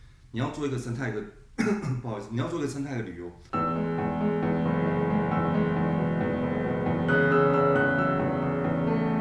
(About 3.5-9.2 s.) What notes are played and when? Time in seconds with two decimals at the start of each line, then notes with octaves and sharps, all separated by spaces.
3.53 E2 E6
3.76 G#3
3.98 E2
4.21 G#3
4.43 E2
4.65 F#1
4.87 G#3
5.10 G#3
5.31 E2 E6
5.54 G#3
5.76 E2
5.98 B2
6.21 E2
6.42 F#1
6.64 B2
6.86 E2
7.08 C#3 F#6
7.31 C#3 E6
7.54 C#3 E6
7.75 E2 F#6
7.97 F#3 E6
8.20 E2
8.43 C#3
8.64 E2
8.87 A3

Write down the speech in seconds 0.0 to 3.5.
你要做一个生态的，不好意思，你要做一个生态的旅游，